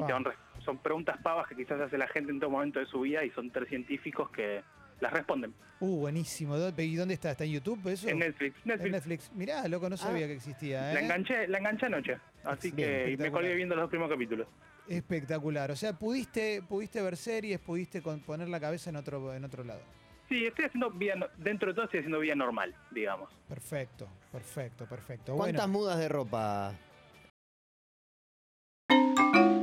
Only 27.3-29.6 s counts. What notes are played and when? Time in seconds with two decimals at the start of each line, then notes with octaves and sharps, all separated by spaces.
28.90 C4 D4 C5 A#5
29.17 D4 G5 D6
29.33 G#3 E4 F4 C#5 F#5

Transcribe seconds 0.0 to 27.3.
Van res- son preguntas pavas que quizás hace la gente en todo momento de su vida y son tres científicos que las responden. Uh, buenísimo. ¿Dó- ¿Y dónde está? ¿Está en YouTube eso? En Netflix. Netflix. En Netflix. Mirá, loco, no sabía que existía. ¿eh? La enganché, la enganché anoche, así Bien, que y me espectacular. colgué viendo los dos primeros capítulos. Espectacular. O sea, pudiste, pudiste ver series, pudiste con- poner la cabeza en otro, en otro lado. Sí, estoy haciendo vida, no- dentro de todo estoy haciendo vida normal, digamos. Perfecto, perfecto, perfecto. ¿Cuántas Bueno, mudas de ropa?